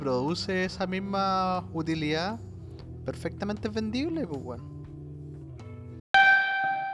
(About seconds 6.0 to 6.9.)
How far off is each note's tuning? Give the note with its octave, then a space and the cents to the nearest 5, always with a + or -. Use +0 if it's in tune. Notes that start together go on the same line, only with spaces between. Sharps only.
G5 -10